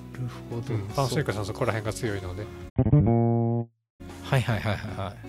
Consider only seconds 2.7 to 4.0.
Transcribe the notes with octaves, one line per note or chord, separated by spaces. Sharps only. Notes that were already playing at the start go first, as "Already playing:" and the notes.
C3
A2
D3
G2
A#2